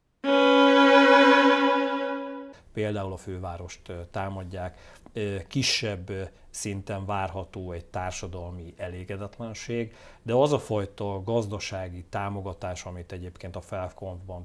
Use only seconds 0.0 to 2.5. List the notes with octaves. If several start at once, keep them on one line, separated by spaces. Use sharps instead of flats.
C#4 B4